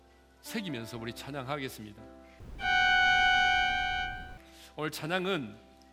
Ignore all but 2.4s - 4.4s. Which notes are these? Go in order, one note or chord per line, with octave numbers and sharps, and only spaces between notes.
F#5 G5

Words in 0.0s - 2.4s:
새기면서 우리 찬양하겠습니다.